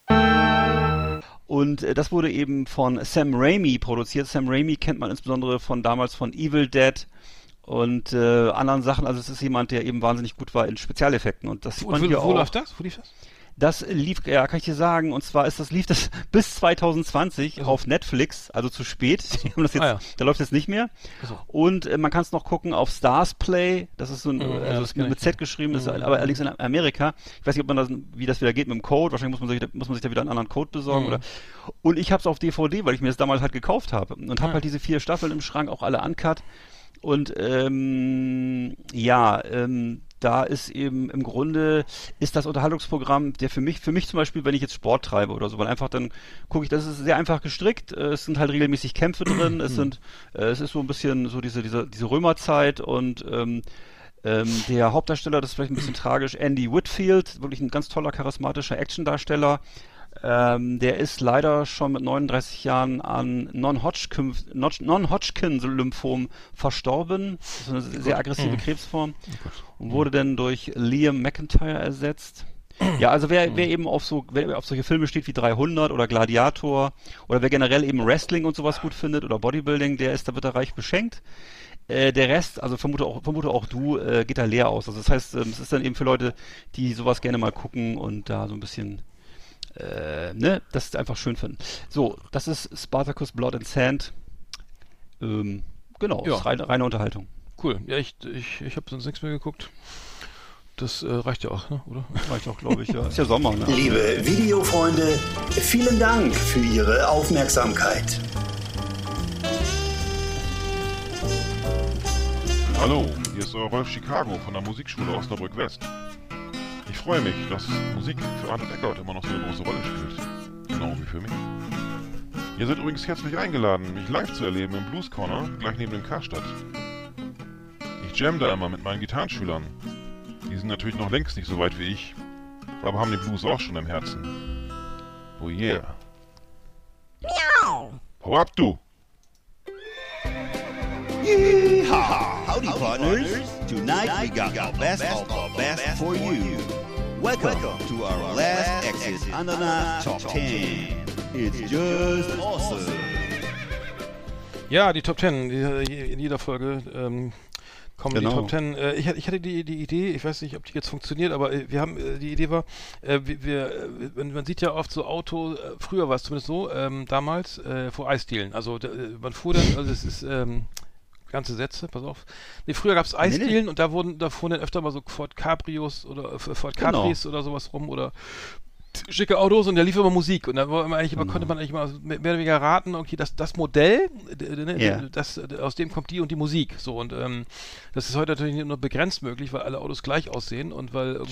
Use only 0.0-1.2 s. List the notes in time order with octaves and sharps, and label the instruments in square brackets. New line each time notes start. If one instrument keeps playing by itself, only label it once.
[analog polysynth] D#2 D#3 E6 [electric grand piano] A3 [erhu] G5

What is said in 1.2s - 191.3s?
Und äh, das wurde eben von Sam Raimi produziert. Sam Raimi kennt man insbesondere von damals von Evil Dead und äh, anderen Sachen. Also es ist jemand, der eben wahnsinnig gut war in Spezialeffekten. Und das sieht Und man wo, hier wo auch. läuft das? Wo lief das? Das lief, ja, kann ich dir sagen. Und zwar ist das lief das bis 2020 Also. auf Netflix, also zu spät. Die haben das jetzt, Ah, ja. Da läuft es nicht mehr. Achso. Und äh, man kann es noch gucken auf Stars Play. Das ist so ein, Mhm, ja, also das ist mit ich. Z geschrieben, das ist Mhm. aber allerdings in Amerika. Ich weiß nicht, ob man das, wie das wieder geht mit dem Code. Wahrscheinlich muss man sich, muss man sich da wieder einen anderen Code besorgen Mhm. oder. Und ich habe es auf DVD, weil ich mir das damals halt gekauft habe und habe Ah. halt diese vier Staffeln im Schrank auch alle uncut. Und ähm, ja, ähm, da ist eben im Grunde ist das Unterhaltungsprogramm, der für mich, für mich zum Beispiel, wenn ich jetzt Sport treibe oder so, weil einfach dann gucke ich, das ist sehr einfach gestrickt, äh, es sind halt regelmäßig Kämpfe drin, es sind, äh, es ist so ein bisschen so diese, diese, diese Römerzeit und ähm, ähm, der Hauptdarsteller, das ist vielleicht ein bisschen tragisch, Andy Whitfield, wirklich ein ganz toller, charismatischer Actiondarsteller. Ähm, der ist leider schon mit 39 Jahren an Non-Hodgkin Non-Hodgkin-Lymphom verstorben. Das ist eine sehr aggressive Mhm. Krebsform. Und wurde dann durch Liam McIntyre ersetzt. Ja, also wer, wer eben auf so, wer auf solche Filme steht wie 300 oder Gladiator oder wer generell eben Wrestling und sowas gut findet oder Bodybuilding, der ist, da wird er reich beschenkt. Äh, der Rest, also vermute auch, vermute auch du, äh, geht da leer aus. Also das heißt, ähm, es ist dann eben für Leute, die sowas gerne mal gucken und da so ein bisschen, äh, ne, das einfach schön finden. So, das ist Spartacus Blood and Sand. Ähm, genau, Ja. ist reine, reine Unterhaltung. Cool. Ja, ich, ich, ich habe sonst nichts mehr geguckt. Das äh, reicht ja auch, ne? oder? Reicht auch, glaube ich, ja. Ist ja Sommer, ne? Liebe Videofreunde, vielen Dank für Ihre Aufmerksamkeit. Hallo, hier ist euer Rolf Chicago von der Musikschule Osnabrück West. Ich freue mich, dass Musik für Arndt Eckert immer noch so eine große Rolle spielt. Genau wie für mich. Ihr seid übrigens herzlich eingeladen, mich live zu erleben im Blues Corner, gleich neben dem Karstadt. Ich jam da immer mit meinen Gitarrenschülern. Die sind natürlich noch längst nicht so weit wie ich, aber haben den Blues auch schon im Herzen. Oh yeah. Hau ab, du! Yeehaw! Howdy, partners. Tonight we got our best of our best for you. Welcome to our last Exit Ananas Top 10. It's just awesome. Ja, die Top Ten. Die, in jeder Folge ähm, kommen Genau. die Top Ten. Äh, ich, hatte- ich hatte die, die Idee, ich weiß nicht, ob die jetzt funktioniert, aber äh, wir haben, äh, die Idee war, äh, wir, wir, man, sieht ja oft so Auto, früher war es zumindest so, ähm, damals, äh, vor Eisdielen. Also man fuhr dann, also es ist, ähm, ganze Sätze, pass auf. Nee, früher gab es nee. Eisdielen und da wurden, da fuhren dann öfter mal so Ford Cabrios oder äh, Ford Genau. Capris oder sowas rum oder schicke Autos und der lief immer Musik und da Genau. konnte man eigentlich mal mehr oder weniger raten, okay, das, das Modell, d- ne, das, aus dem kommt die und die Musik. So und ähm, das ist heute natürlich nur begrenzt möglich, weil alle Autos gleich aussehen und weil irgendwie